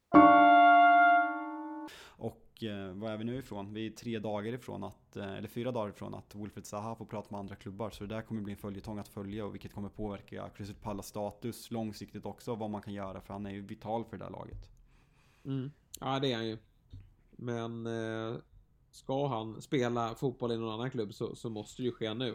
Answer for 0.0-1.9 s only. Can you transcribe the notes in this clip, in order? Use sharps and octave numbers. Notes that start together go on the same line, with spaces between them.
D4 D#4 F5 C#6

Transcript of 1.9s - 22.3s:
Och eh, är vi nu ifrån? Vi är tre dagar ifrån att, eh, eller fyra dagar ifrån att Wilfried Zaha får prata med andra klubbar så det där kommer bli en följetong att följa och vilket kommer påverka Crystal Palace status långsiktigt också vad man kan göra för han är ju vital för det där laget. Mm. Ja, det är han ju. Men eh, ska han spela fotboll i någon annan klubb så, så måste det ju ske nu.